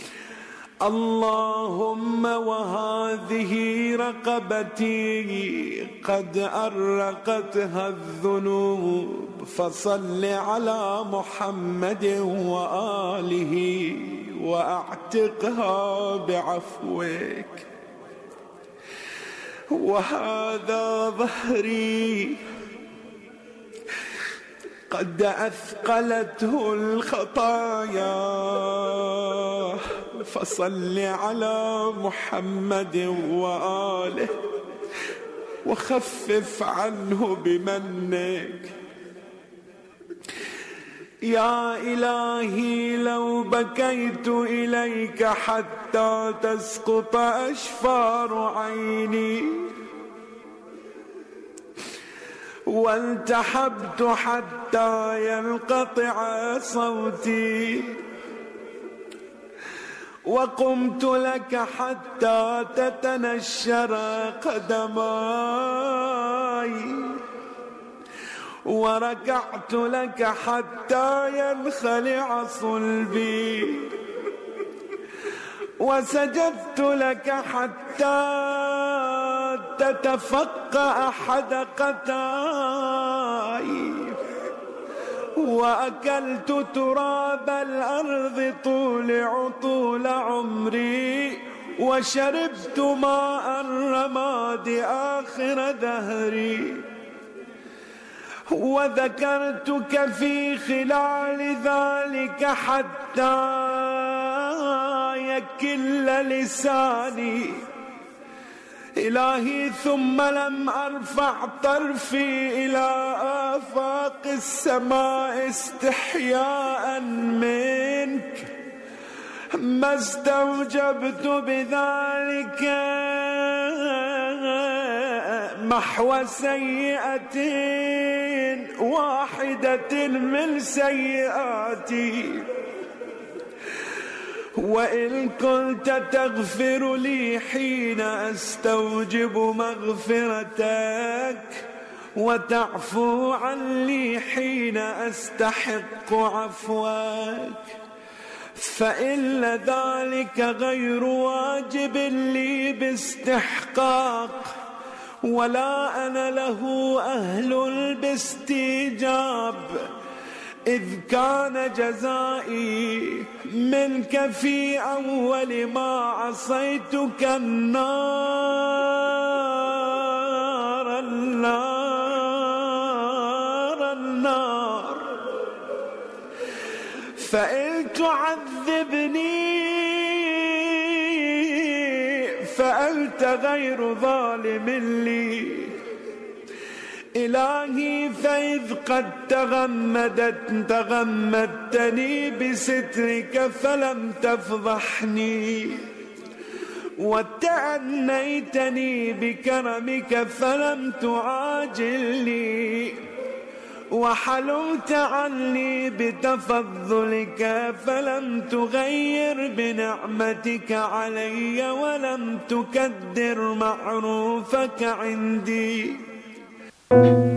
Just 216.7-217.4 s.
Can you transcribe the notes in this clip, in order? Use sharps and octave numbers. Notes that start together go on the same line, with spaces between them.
A#2 B3